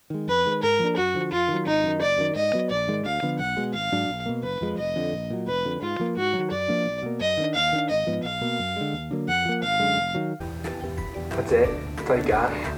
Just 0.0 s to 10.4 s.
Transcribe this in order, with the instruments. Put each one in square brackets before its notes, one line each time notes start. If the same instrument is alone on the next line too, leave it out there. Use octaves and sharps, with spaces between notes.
[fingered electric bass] D#3 G#3
[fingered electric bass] F2 [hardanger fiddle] B4
[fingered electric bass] D#3 G#3
[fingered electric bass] G#2 [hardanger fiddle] A#4
[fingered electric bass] F3 A#3 D4
[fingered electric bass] F#2 [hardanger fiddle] F#4
[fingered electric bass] D3 F3
[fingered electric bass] F2 [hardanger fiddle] F4
[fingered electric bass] D#3
F#3
[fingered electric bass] G#1 [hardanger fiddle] D#4
[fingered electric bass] F#2 D#3
[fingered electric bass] F#1 [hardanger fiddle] D5
[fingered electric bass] F#2 D#3
[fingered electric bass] G#2 [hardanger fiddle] D#5
[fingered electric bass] F#3 B3
[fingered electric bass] A#1 [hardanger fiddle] D5
[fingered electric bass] G#2 D#3 G#3
[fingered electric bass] D2 [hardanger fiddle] F5
[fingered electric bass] D3 F3 B3
[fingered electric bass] B1 [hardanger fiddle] F#5
[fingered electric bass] B2 G#3
[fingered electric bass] G#1 [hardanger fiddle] F5
[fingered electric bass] G#2 F#3 D4
B1
B2 A#3
[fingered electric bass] F#1 [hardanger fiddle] B4
[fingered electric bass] F2 F3 G#3
[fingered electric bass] F1 [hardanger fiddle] D#5
[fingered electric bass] F2 D3
A#1
A#2 F#3
[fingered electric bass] F1 [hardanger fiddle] B4
[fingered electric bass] F2 D3
[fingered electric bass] G#2 [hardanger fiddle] F4
[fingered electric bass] F3 A#3
[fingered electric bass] G#2 [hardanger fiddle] F#4
[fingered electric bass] F#3
D#3
[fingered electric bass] F#2 [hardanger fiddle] D5
[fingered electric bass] F3 A#3 D4
B1
B2 A#3
[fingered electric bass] F#2 [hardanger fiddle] D#5
[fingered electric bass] D#3 A#3 D4
[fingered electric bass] D#2 [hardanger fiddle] F5
[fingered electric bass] D#3 A#3 D4
[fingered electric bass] G#1 [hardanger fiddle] D#5
[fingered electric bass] G#2 F3 B3
[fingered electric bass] B1 [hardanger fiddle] F5
[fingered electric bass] B2 A#3
F#2
D3 G#3
D#2
D3 F#3 A#3
[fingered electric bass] F2 [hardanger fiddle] F#5
[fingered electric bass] F3 A#3
[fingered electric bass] G#1 [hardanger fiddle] F5
[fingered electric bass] F#2 D3 G#3
F1
D#3 F#3